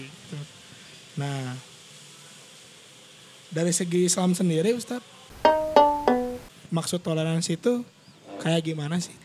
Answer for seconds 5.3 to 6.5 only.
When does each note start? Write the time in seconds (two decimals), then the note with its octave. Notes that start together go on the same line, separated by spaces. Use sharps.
5.45 D#4
5.76 D4
6.08 B3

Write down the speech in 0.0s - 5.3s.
gitu. Nah, dari segi Islam sendiri Ustadz,